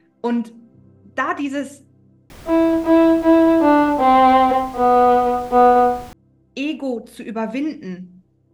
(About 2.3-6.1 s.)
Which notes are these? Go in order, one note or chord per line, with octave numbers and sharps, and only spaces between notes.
E4
E4
E4
D4
C4
B3
B3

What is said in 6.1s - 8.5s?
Ego zu überwinden,